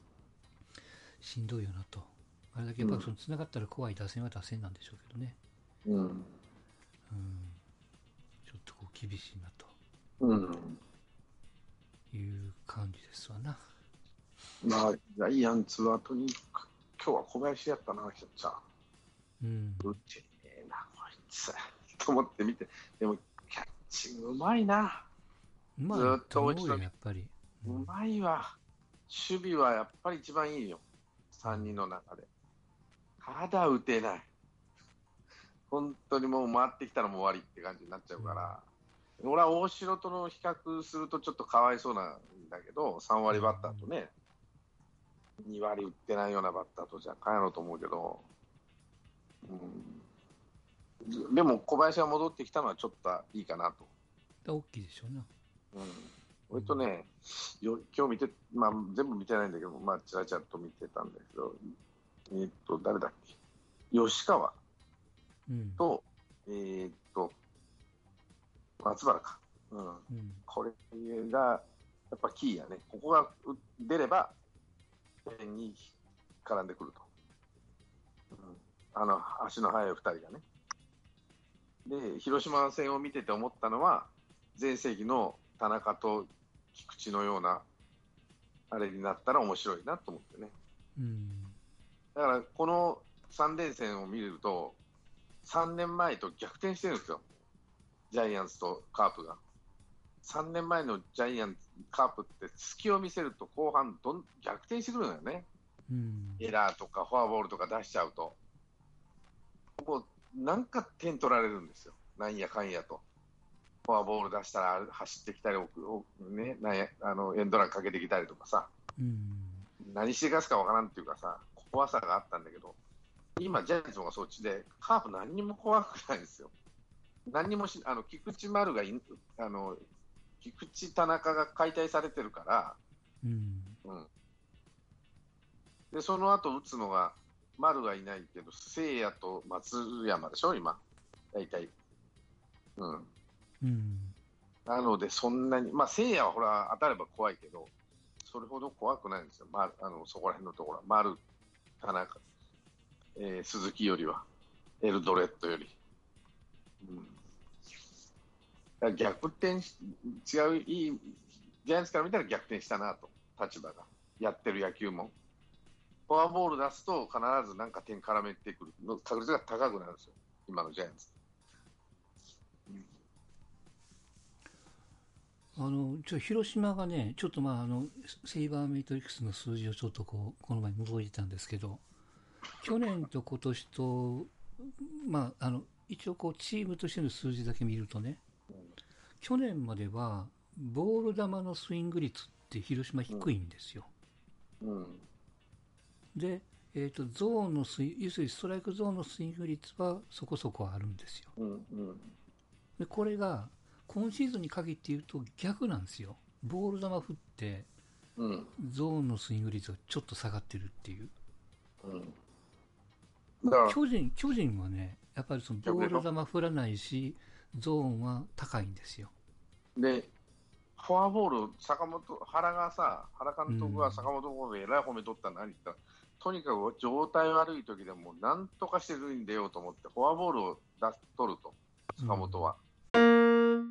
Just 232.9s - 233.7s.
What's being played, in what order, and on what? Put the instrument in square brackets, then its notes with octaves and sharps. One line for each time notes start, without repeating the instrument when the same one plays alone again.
[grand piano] A#3